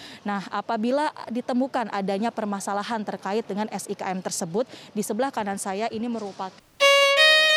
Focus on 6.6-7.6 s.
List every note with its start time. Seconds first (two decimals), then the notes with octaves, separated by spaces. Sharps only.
6.81 C#5
7.18 D#5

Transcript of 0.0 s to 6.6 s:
Nah, apabila ditemukan adanya permasalahan terkait dengan SIKM tersebut, di sebelah kanan saya ini merupakan